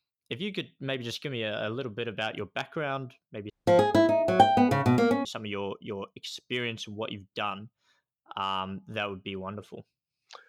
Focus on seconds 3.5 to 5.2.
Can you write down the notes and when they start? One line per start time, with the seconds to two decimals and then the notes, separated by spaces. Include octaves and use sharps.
3.67 F3
3.79 G#4
3.95 E4
4.09 D#4
4.28 F#3
4.40 G5
4.57 B3
4.71 C#3
4.86 B2
4.98 A#3
5.11 C#4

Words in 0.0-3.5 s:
if you could maybe just give me a, a, little bit about your background, maybe